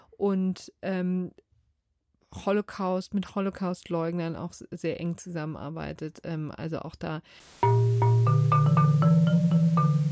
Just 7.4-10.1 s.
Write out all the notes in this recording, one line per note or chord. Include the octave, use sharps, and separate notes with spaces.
A#2
A#2
D3
D3
E3
D3
E3
F3
E3
D3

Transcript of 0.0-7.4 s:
und ähm, Holocaust, mit Holocaust-Leugnern auch sehr eng zusammenarbeitet. Ähm, also auch da